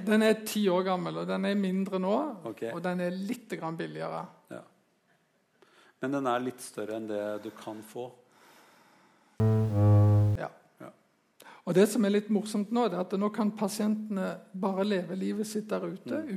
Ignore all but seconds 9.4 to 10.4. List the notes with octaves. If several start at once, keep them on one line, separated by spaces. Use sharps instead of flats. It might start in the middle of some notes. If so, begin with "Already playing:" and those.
Already playing: A2
G#2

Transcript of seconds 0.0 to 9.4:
den er ti år gammel, og den er mindre nå. Okay. Og den er litt grann billigere. Ja. Men den er litt større enn det du kan få.